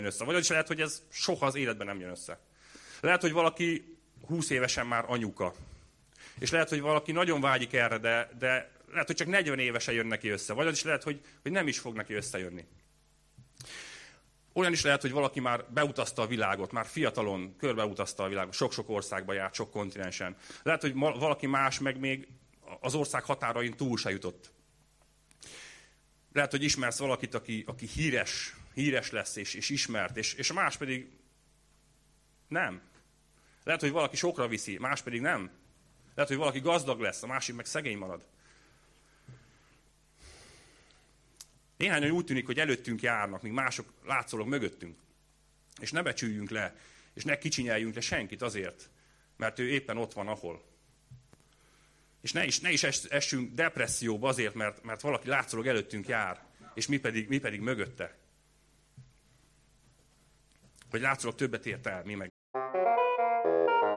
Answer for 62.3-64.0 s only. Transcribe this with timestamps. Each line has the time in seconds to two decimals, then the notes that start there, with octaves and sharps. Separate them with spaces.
62.55 C3
62.74 F#3
62.85 A#3
62.98 B4
63.18 A#3
63.44 E2
63.68 A#4
63.82 G#2